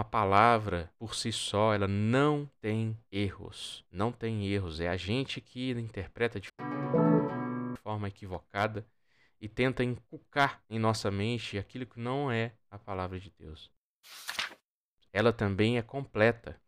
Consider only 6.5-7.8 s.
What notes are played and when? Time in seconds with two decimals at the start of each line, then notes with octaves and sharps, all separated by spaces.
6.59 B2 D3
6.71 C#3
6.83 B2
6.94 B2 E3 A3 D4 A4
7.05 C#3
7.17 B2
7.28 B2 D3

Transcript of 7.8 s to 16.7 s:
forma equivocada e tenta inculcar em nossa mente aquilo que não é a palavra de Deus. Ela também é completa.